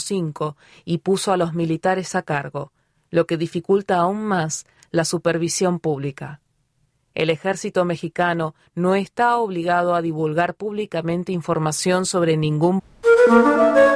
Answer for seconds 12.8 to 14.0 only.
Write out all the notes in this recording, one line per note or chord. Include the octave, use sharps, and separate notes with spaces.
A#4
B4
A#3
D4
E5
C#5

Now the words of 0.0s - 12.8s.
5 y puso a los militares a cargo, lo que dificulta aún más la supervisión pública. El ejército mexicano no está obligado a divulgar públicamente información sobre ningún